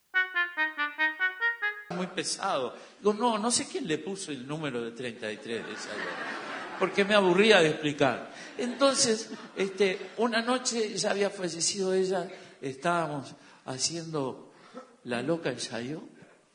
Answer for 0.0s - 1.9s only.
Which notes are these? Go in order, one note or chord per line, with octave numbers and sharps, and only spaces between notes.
F#4
F4
D#4
D4
D#4
F#4
A#4
G#4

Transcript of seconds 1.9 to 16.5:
muy pesado. Digo, no, no sé quién le puso el número de 33 porque me aburría de explicar. Entonces, este, una noche ya había fallecido ella, estábamos haciendo La Loca ensayo